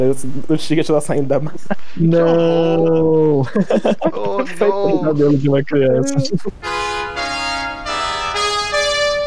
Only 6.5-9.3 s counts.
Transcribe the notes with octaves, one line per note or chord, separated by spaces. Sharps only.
F4 G#4 B4
C#4 D#4 F5
G3 B3 D#4 G#4 D5 E5
G#4
D5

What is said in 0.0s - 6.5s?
E os, os tickets lá saindo da mão. Não! Oh, Foi não. Cabelo de uma criança.